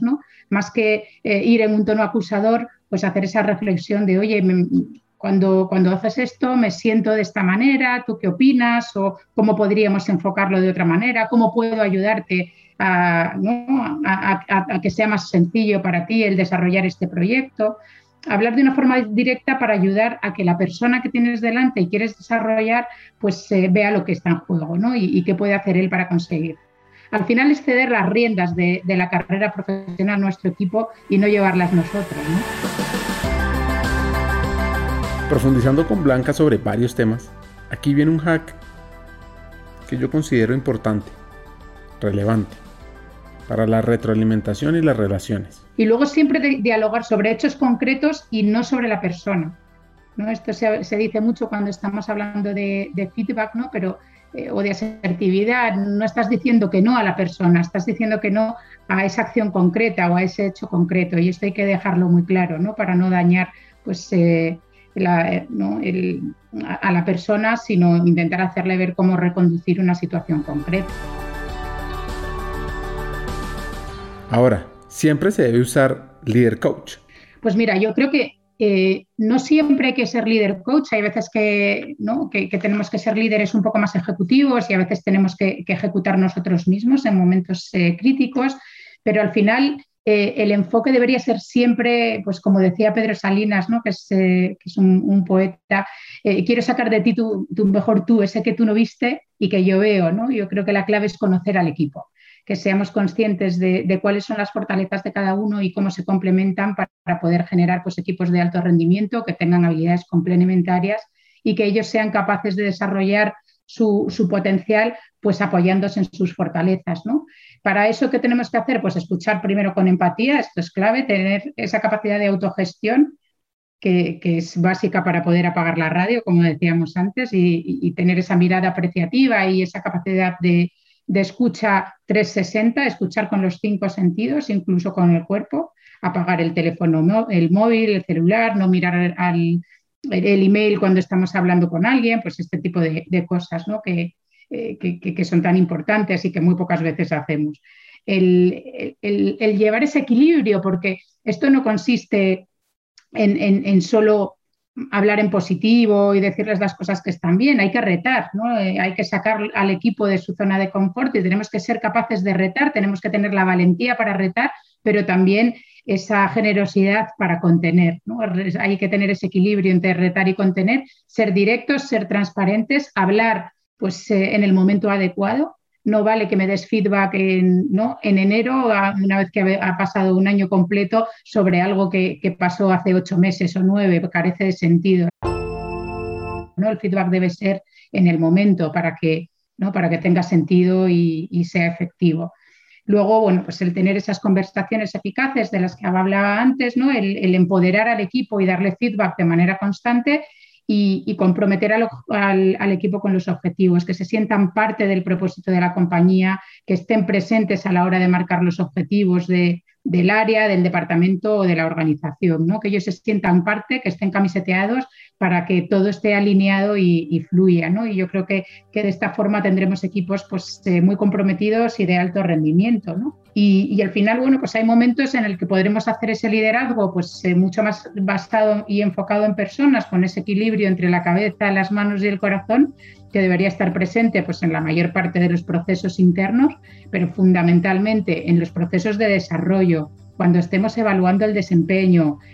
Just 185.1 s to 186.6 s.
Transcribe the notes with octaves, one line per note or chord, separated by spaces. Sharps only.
G#1 E2 F4 A4 E7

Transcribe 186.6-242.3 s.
¿no? El feedback debe ser en el momento para que, ¿no? para que tenga sentido y, sea efectivo. Luego, bueno, pues el tener esas conversaciones eficaces de las que hablaba antes, ¿no? El, empoderar al equipo y darle feedback de manera constante y, comprometer al, equipo con los objetivos, que se sientan parte del propósito de la compañía, que estén presentes a la hora de marcar los objetivos del área, del departamento o de la organización, ¿no? que ellos se sientan parte, que estén camiseteados para que todo esté alineado y, fluya. ¿no? Y yo creo que, de esta forma tendremos equipos pues, eh, muy comprometidos y de alto rendimiento. ¿no? Y, al final, bueno, pues hay momentos en el que podremos hacer ese liderazgo pues, eh, mucho más basado y enfocado en personas, con ese equilibrio entre la cabeza, las manos y el corazón, que debería estar presente pues, en la mayor parte de los procesos internos, pero fundamentalmente en los procesos de desarrollo, cuando estemos evaluando el desempeño,